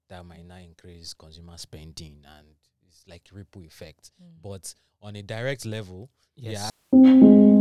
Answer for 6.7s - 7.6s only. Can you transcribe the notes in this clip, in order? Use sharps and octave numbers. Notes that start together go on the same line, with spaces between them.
C4
G#3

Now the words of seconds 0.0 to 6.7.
That might now increase consumer spending and it's like ripple effect. Mm. But on a direct level, they Yes. are